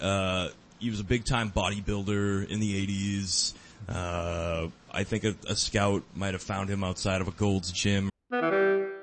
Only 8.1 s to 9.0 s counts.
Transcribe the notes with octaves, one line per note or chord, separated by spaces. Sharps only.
B3
E3
G3